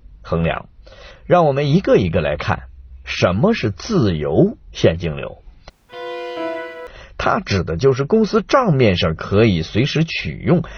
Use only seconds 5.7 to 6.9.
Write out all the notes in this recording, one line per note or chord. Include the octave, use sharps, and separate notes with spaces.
F4 B4
E4